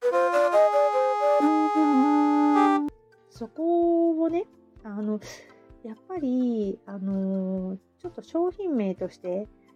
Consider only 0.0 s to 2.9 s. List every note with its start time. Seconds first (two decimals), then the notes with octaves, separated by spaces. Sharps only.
0.03 B4
0.12 F4 C5
0.32 D5
0.52 G#4 D#5
0.73 D5
0.93 C5
1.20 D5
1.41 D4
1.47 D#4
1.75 D#4
1.84 D4
1.93 C4
2.03 D4
2.55 G4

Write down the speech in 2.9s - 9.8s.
そこをね、あの、やっぱり、あのちょっと商品名として